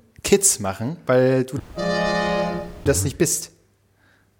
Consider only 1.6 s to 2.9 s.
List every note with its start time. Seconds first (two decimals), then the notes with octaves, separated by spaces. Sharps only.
1.77 F3 G#3 D5 D#5